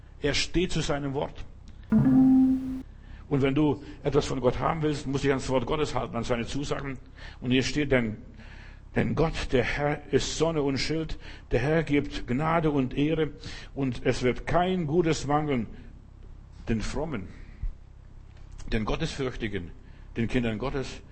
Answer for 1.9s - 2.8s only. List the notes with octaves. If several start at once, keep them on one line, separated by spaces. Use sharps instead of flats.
A3
C#3
C4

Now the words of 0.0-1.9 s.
Er steht zu seinem Wort.